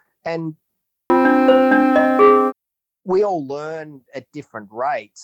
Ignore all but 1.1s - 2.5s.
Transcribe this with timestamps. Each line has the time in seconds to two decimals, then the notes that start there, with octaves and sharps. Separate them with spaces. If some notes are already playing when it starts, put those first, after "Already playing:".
Already playing: C4 F4
1.25 D4
1.48 C5
1.72 D4
1.96 D#5
2.19 G#4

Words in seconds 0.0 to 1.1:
and